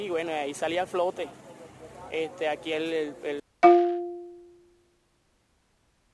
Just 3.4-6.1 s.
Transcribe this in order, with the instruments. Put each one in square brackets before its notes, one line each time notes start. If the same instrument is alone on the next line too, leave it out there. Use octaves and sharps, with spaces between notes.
[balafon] F4 F5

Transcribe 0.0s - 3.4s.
Y bueno, ahí salí al flote. Este, aquí el,